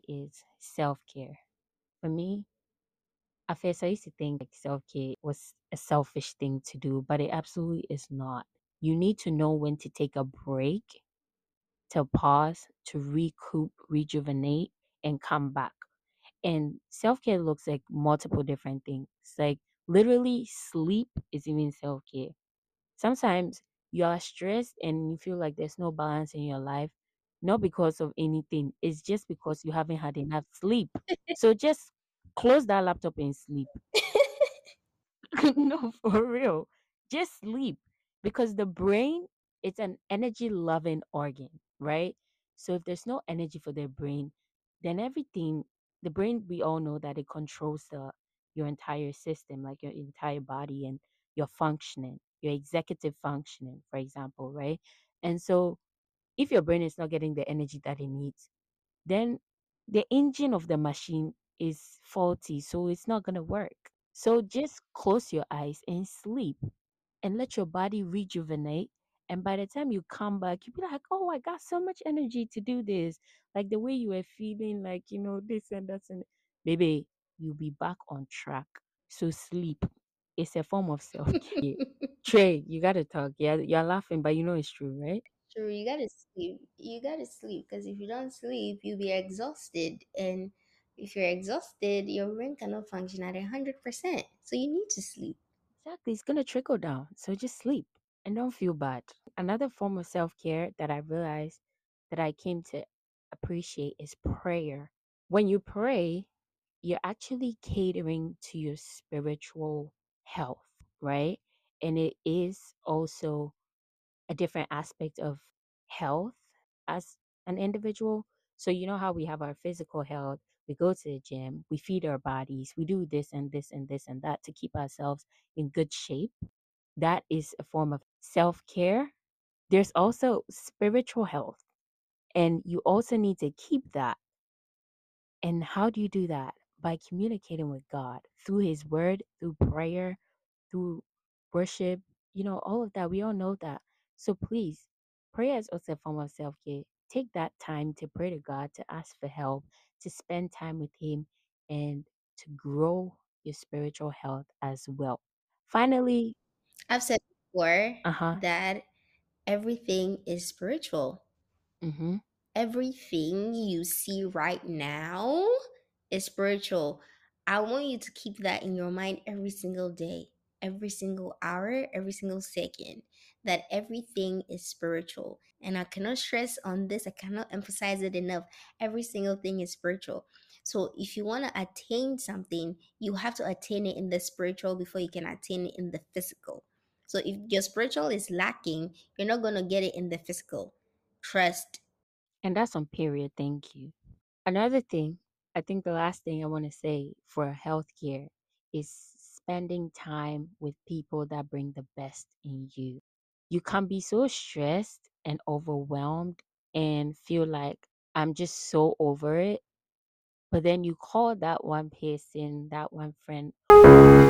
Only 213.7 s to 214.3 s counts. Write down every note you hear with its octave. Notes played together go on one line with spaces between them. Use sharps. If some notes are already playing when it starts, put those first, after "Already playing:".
Already playing: G#4
C#2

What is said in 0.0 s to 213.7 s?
is self care. For me, at first I used to think like self care was a selfish thing to do, but it absolutely is not. You need to know when to take a break, to pause, to recoup, rejuvenate, and come back. And self care looks like multiple different things. Like literally, sleep is even self care. Sometimes you are stressed and you feel like there's no balance in your life, not because of anything. It's just because you haven't had enough sleep. So just close that laptop and sleep. no, for real. Just sleep because the brain it's an energy loving organ, right? So if there's no energy for their brain, then everything the brain we all know that it controls the your entire system, like your entire body and your functioning, your executive functioning, for example, right? And so if your brain is not getting the energy that it needs, then the engine of the machine is faulty, so it's not going to work. So just close your eyes and sleep and let your body rejuvenate. And by the time you come back, you'll be like, oh, I got so much energy to do this. Like the way you were feeling, like, you know, this and that. And baby, you'll be back on track. So sleep. It's a form of self care. Trey, you got to talk. Yeah, you're laughing, but you know it's true, right? True, you gotta sleep. You gotta sleep because if you don't sleep, you'll be exhausted. And if you're exhausted, your brain cannot function at 100%. So you need to sleep. Exactly. It's going to trickle down. So just sleep and don't feel bad. Another form of self care that I realized that I came to appreciate is prayer. When you pray, you're actually catering to your spiritual health, right? And it is also a different aspect of health as an individual. So, you know how we have our physical health, we go to the gym, we feed our bodies, we do this and this and this and that to keep ourselves in good shape. That is a form of self care. There's also spiritual health, and you also need to keep that. And how do you do that? By communicating with God through His Word, through prayer, through worship, you know, all of that. We all know that. So please, prayer is also a form of self care. Take that time to pray to God, to ask for help, to spend time with Him, and to grow your spiritual health as well. Finally, I've said before uh huh. that everything is spiritual. Mm-hmm. Everything you see right now is spiritual. I want you to keep that in your mind every single day. every single hour, every single second, that everything is spiritual. And I cannot stress on this, I cannot emphasize it enough. Every single thing is spiritual. So if you want to attain something, you have to attain it in the spiritual before you can attain it in the physical. So if your spiritual is lacking, you're not going to get it in the physical. Trust. And that's on period. Thank you. Another thing, I think the last thing I want to say for healthcare is spending time with people that bring the best in you. You can be so stressed and overwhelmed and feel like I'm just so over it. But then you call that one person, that one friend,